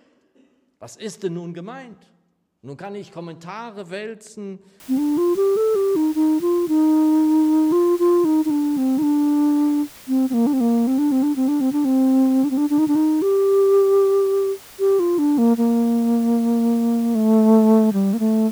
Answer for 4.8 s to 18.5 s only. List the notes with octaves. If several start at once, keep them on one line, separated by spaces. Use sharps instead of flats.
C4
D4
F4
G4
A4
G4
D#4
D#4
F4
D#4
F4
F4
D#4
D#4
D4
C4
D#4
D4
C4
C4
A#3
D4
C4
A#3
C4
D4
C4
D4
C4
D4
C4
D4
C4
D4
C4
D4
D4
D#4
D4
D#4
G4
G4
F4
D4
A#3
A#3
A3
G3
A#3
A3